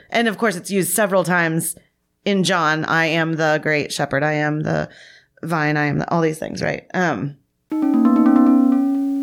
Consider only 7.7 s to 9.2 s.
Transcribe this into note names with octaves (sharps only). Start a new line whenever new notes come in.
D#4
C#4
A#3
B3
D#4
C#4
B3
C#4
C#4
C#4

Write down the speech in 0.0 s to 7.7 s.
And of course, it's used several times in John. I am the great shepherd. I am the vine. I am the, all these things, right? Um,